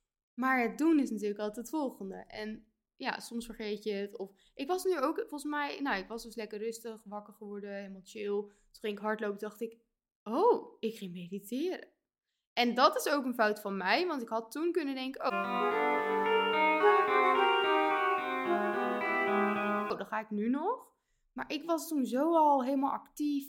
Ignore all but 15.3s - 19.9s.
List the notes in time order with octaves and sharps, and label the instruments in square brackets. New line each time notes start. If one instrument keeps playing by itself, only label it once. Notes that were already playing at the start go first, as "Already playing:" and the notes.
Already playing: [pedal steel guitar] G3 F4
B3
[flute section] G#4
[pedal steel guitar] D4 [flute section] A4
[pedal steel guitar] G3
A#4
D#4
[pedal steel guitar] F#4 [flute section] G#4
[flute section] G4
[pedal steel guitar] C4 [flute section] G4
[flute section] F#4
[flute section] G4 [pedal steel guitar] A#4
[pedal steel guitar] D#4
F#4
C4
[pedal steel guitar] G#3 [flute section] F4
[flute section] F#4
[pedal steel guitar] B3 [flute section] G4
[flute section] F#4
[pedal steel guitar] E4 [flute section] G4
[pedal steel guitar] G#3
G#3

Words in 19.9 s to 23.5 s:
oh, dan ga ik nu nog. Maar ik was toen zo al helemaal actief